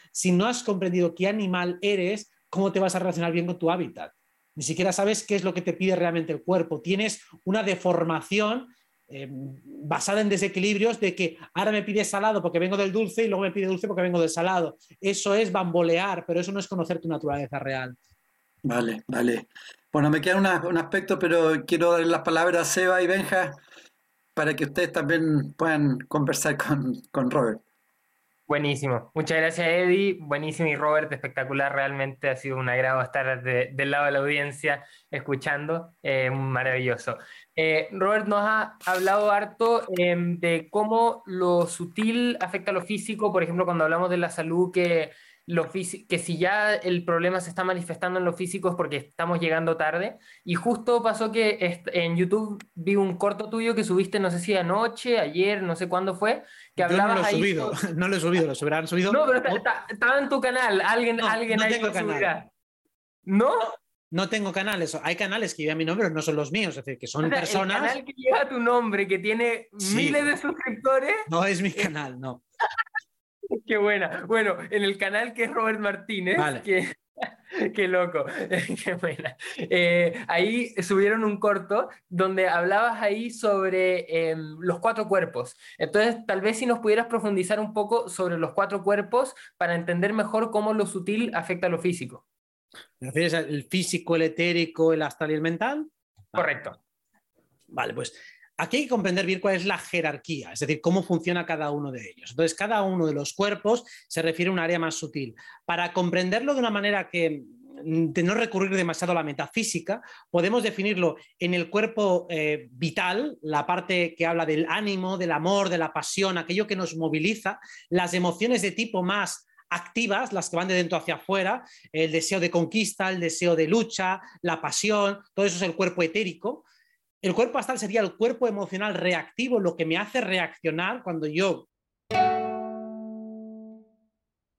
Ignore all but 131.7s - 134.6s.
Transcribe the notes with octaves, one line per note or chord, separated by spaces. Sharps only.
A3 F#4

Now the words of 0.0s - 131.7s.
Si no has comprendido qué animal eres, ¿cómo te vas a relacionar bien con tu hábitat? Ni siquiera sabes qué es lo que te pide realmente el cuerpo. Tienes una deformación eh, basada en desequilibrios de que ahora me pide salado porque vengo del dulce y luego me pide dulce porque vengo del salado. Eso es bambolear, pero eso no es conocer tu naturaleza real. Vale, vale. Bueno, me queda un aspecto, pero quiero dar las palabras a Seba y Benja para que ustedes también puedan conversar con, con Robert. Buenísimo. Muchas gracias, Eddie. Buenísimo y Robert, espectacular. Realmente ha sido un agrado estar del lado de la audiencia escuchando. Eh, maravilloso. Eh, Robert nos ha hablado harto em, de cómo lo sutil afecta a lo físico. Por ejemplo, cuando hablamos de la salud, que, lo que si ya el problema se está manifestando en lo físico es porque estamos llegando tarde. Y justo pasó que en YouTube vi un corto tuyo que subiste, no sé si anoche, ayer, no sé cuándo fue yo no lo he subido, no lo he subido, lo habrán subido. No, pero estaba en tu canal, alguien, no, alguien no tengo canal. ¿No? No tengo canales, hay canales que llevan mi nombre, no son los míos, es decir, que son personas. El canal que lleva tu nombre, que tiene miles de suscriptores. No es mi canal, no. Qué buena. Bueno, en el canal que es Robert Martínez, que Qué loco, qué buena. Eh, ahí subieron un corto donde hablabas ahí sobre em, los cuatro cuerpos. Entonces, tal vez si nos pudieras profundizar un poco sobre los cuatro cuerpos para entender mejor cómo lo sutil afecta a lo físico. ¿Me refieres al físico, el etérico, el astral y el mental? Correcto. Vale, pues Aquí hay que comprender bien cuál es la jerarquía, es decir, cómo funciona cada uno de ellos. Entonces, cada uno de los cuerpos se refiere a un área más sutil. Para comprenderlo de una manera que de no recurrir demasiado a la metafísica, podemos definirlo en el cuerpo eh, vital, la parte que habla del ánimo, del amor, de la pasión, aquello que nos moviliza, las emociones de tipo más activas, las que van de dentro hacia afuera, el deseo de conquista, el deseo de lucha, la pasión, todo eso es el cuerpo etérico. El cuerpo astral sería el cuerpo emocional reactivo, lo que me hace reaccionar cuando yo